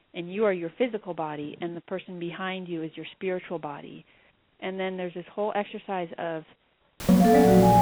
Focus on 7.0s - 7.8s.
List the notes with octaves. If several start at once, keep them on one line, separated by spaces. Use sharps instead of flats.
F#3 A#3 B3
G#3 A#3 A4 F5
F#3 B3 C#4 D5
A#1 F#3 F#4
G#5